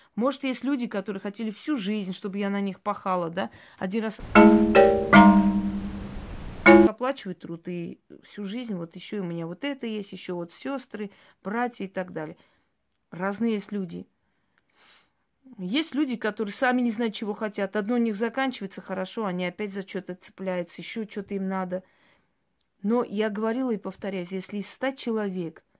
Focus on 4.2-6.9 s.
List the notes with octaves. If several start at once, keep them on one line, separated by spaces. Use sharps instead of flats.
G#3 A3 E4 G#4 D#5 A5
G4 A#4 C#5 D5 G5
G3 G#3 D#4 F5 A#5 C6
G#3 E4 F4 C#5 G#5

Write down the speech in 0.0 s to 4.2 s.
Может, есть люди, которые хотели всю жизнь, чтобы я на них пахала, да, один раз